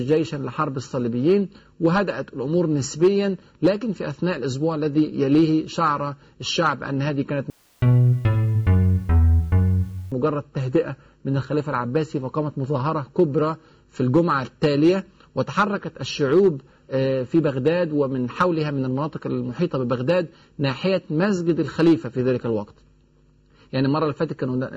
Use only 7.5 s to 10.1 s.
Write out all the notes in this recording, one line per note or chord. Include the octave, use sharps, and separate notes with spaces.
B2
A2
F#2
E2
F#2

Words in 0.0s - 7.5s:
جيشا لحرب الصليبيين وهدأت الأمور نسبيا لكن في أثناء الأسبوع الذي يليه شعر الشعب أن هذه كانت